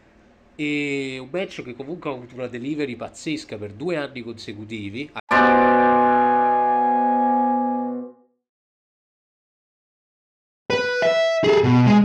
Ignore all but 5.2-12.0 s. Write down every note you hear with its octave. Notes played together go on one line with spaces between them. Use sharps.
B2 C5 D5 G#5
B4
E5
G#4 A4
B2
G#3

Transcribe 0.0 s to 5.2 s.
e un match che comunque ha avuto una delivery pazzesca per due anni consecutivi, a